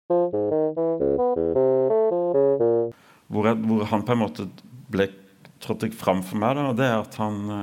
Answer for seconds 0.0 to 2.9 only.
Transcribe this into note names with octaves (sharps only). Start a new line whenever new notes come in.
F3
G#2
D#3
E3
C#2
B3
E2
C3
A3
F3
C#3
A#2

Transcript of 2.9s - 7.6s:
hvor, jeg, hvor, han på en måte ble trådte fram for meg. Da, og det er at han,